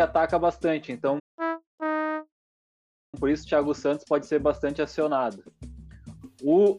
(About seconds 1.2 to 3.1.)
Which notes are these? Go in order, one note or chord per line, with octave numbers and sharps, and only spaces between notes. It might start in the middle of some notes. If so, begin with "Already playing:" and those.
E4
D#4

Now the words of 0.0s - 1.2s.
ataca bastante, então